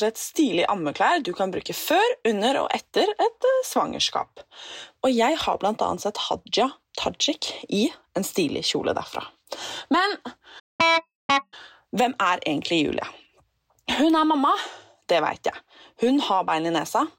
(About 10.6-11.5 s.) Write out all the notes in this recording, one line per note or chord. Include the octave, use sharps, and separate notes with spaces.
E4
C#4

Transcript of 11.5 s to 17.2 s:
hvem er egentlig Julie? Hun er mamma, det veit jeg. Hun har bein i nesa